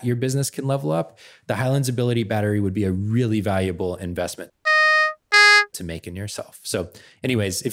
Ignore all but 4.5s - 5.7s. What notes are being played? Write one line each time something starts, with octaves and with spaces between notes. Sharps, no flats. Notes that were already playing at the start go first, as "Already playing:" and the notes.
D#5
G#4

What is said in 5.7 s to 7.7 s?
to make in yourself. So, anyways, if